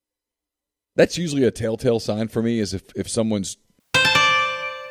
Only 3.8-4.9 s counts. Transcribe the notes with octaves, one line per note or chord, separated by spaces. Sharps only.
C5
A5
D5